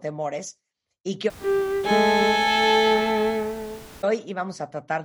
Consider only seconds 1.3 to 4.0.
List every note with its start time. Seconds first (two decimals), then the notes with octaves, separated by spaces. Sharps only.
1.42 G4
1.85 G#3 A3 A4 G#5
2.40 A3